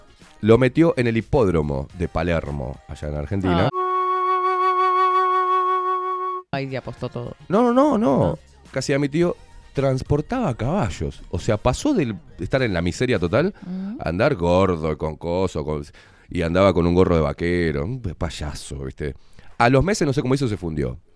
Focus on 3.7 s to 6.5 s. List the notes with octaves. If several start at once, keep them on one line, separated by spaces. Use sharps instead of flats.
F#4 C#6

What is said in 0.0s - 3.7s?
Lo metió en el hipódromo de Palermo, allá en Argentina.